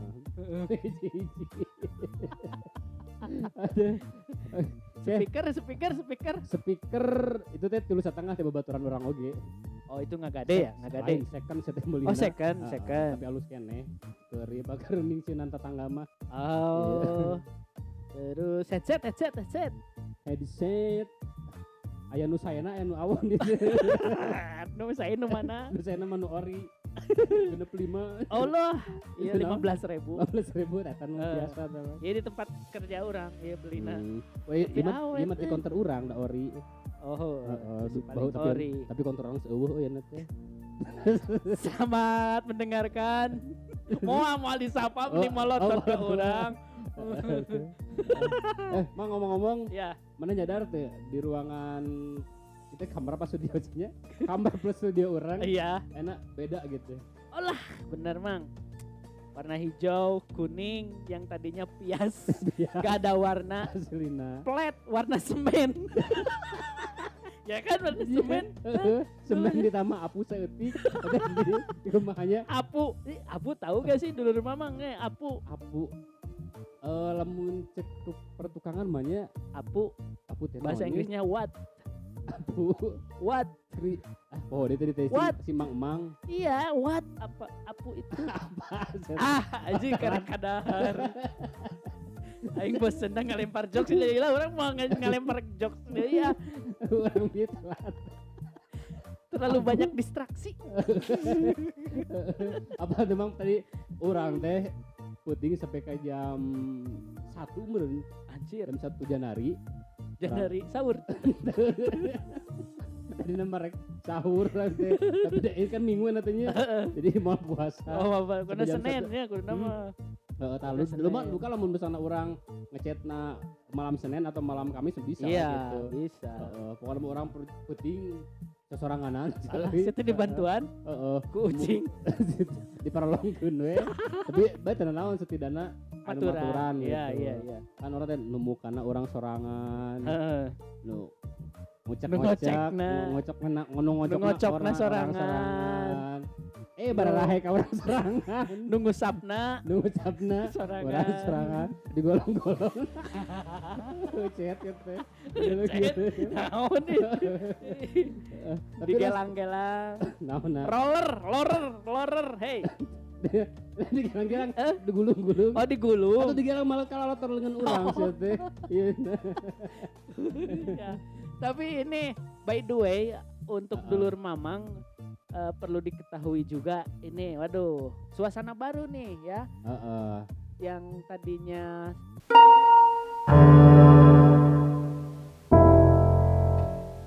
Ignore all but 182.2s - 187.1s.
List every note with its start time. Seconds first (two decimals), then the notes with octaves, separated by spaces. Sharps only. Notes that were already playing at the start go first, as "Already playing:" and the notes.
182.30 A#4 A#5
183.27 E2 D3
185.51 F1 E4